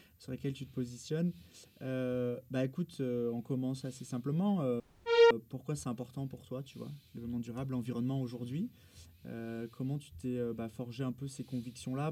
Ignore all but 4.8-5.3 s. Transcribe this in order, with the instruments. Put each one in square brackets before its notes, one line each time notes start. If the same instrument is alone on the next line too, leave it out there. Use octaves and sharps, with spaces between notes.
[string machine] A#4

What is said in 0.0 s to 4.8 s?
sur lesquelles tu te positionnes. bah écoute, on commence assez simplement.